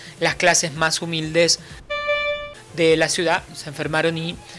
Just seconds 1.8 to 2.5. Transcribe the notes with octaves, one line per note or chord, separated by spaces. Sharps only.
D5
D5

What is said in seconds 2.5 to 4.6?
de la ciudad, se enfermaron y